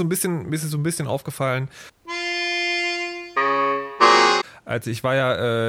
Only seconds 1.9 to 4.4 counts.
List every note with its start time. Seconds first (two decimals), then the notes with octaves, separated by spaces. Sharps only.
2.08 F4
3.37 C#3
4.01 A#2 F#3 C4 G#4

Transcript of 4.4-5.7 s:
als ich war ja